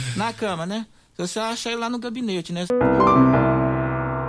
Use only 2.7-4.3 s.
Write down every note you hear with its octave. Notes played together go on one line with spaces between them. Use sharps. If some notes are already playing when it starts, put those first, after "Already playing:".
Already playing: B3
C2
G3 C6
D6
C3
C2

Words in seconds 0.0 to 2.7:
Na cama, né? Se você acha aí lá no gabinete, né?